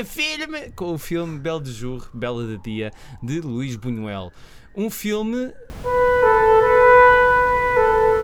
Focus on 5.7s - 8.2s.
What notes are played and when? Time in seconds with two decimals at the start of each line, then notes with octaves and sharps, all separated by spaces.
5.85 B4
6.23 A4
6.62 B4
7.39 B4
7.77 A4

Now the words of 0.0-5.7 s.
film, com o filme Belle de Jour, Bela de Dia, de Luís Buñuel. Um filme